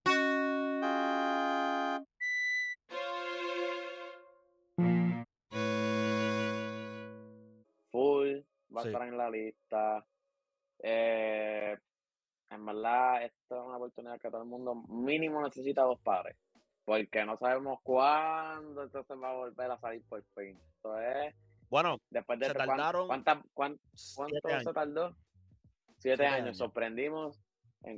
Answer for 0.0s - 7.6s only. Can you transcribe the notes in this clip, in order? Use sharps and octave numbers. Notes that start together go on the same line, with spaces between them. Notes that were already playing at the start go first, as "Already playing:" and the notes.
C#4 F#4 D#5
F4 G#4 G5
B6
F4 C5 C#5
A#2 F3
A2 B4 C#5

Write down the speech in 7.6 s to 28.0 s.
Full va a estar en la lista. Eh, en verdad, esta es una oportunidad que todo el mundo mínimo necesita dos pares, porque no sabemos cuándo entonces va a volver a salir por fin. Entonces, bueno, después de se tardaron ¿cuánto, cuánto, se tardó? Siete, años. Sorprendimos en